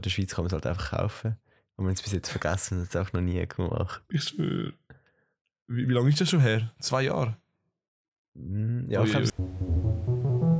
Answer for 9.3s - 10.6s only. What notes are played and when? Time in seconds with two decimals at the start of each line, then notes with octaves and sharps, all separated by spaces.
9.39 F#2
9.61 F#2
9.68 E2
9.76 F#2
9.84 A2
10.07 B2
10.24 C#3
10.29 B2
10.41 E3